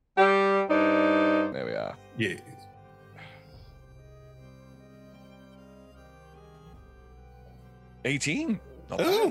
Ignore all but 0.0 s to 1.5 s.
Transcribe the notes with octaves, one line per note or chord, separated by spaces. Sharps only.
G3 G4
G2 D#4 C5 D5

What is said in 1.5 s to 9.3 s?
There we are. Yeah. Eighteen. Not Oh.